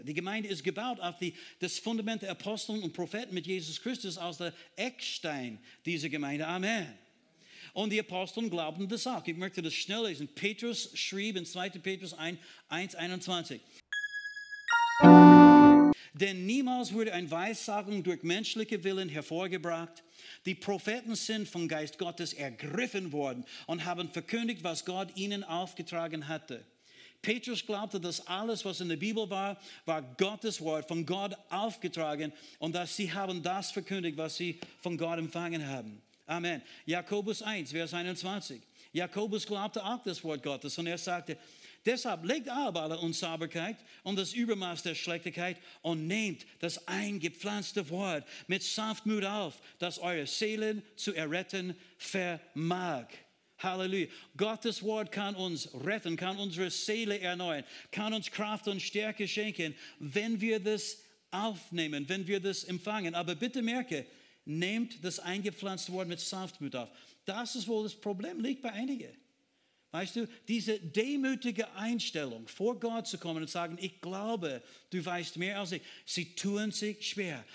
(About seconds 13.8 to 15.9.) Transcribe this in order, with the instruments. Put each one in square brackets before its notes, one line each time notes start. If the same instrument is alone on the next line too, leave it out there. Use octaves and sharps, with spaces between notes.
[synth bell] G#6
A#5 F6 A#6
[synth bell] F3 B3 F#4 [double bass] D4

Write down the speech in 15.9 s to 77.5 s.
Denn niemals wurde eine Weissagung durch menschliche Willen hervorgebracht, die Propheten sind vom Geist Gottes ergriffen worden und haben verkündigt, was Gott ihnen aufgetragen hatte. Petrus glaubte, dass alles, was in der Bibel war, war Gottes Wort, von Gott aufgetragen und dass sie haben das verkündigt, was sie von Gott empfangen haben. Amen. Jakobus 1, Vers 21. Jakobus glaubte auch das Wort Gottes und er sagte, Deshalb legt aber alle Unsauberkeit und das Übermaß der Schlechtigkeit und nehmt das eingepflanzte Wort mit Sanftmut auf, das eure Seelen zu erretten vermag. Halleluja. Gottes Wort kann uns retten, kann unsere Seele erneuern, kann uns Kraft und Stärke schenken, wenn wir das aufnehmen, wenn wir das empfangen. Aber bitte merke, nehmt das eingepflanzte Wort mit Sanftmut auf. Das ist, wo das Problem liegt bei einigen. Weißt du, diese demütige Einstellung, vor Gott zu kommen und sagen, ich glaube, du weißt mehr als ich, sie tun sich schwer.